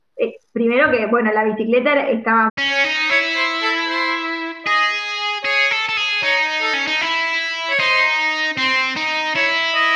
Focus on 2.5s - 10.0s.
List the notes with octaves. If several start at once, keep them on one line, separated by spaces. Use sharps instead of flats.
C#4
C#5
D#4
E4 C#5
C5
A4
C5
G#4 D#5
G#4 C#5
A4
A4
G#4
D#4 C#5
A4
C#4
D#4
E4
C#5
D#4 C5
C4 C5
D#4
E4 C#5
D#5